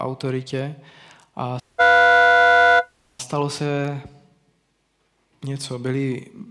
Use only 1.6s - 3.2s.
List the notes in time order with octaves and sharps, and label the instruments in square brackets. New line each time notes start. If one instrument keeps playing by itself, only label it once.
[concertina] B4 F5